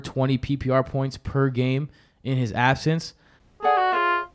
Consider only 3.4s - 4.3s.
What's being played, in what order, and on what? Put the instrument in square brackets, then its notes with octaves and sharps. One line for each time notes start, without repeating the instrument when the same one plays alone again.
[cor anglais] G#4 [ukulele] A4 D5 F#5
[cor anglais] F#4
[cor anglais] F4 [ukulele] G#4 C#5 E5